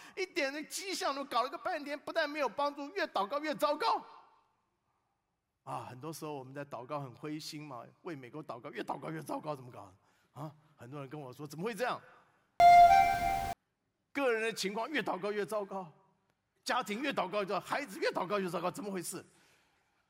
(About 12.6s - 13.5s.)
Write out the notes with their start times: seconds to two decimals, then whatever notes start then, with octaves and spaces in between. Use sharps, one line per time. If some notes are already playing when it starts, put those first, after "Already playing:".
Already playing: F5
12.89 G5